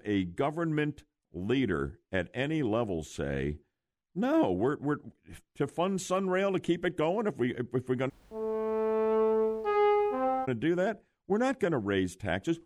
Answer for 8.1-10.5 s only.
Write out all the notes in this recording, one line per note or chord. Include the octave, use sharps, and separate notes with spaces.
A3
G#4
C4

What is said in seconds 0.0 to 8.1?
a government leader at any level say, no, we're, we're to fund Sunrail to keep it going. If we if we're going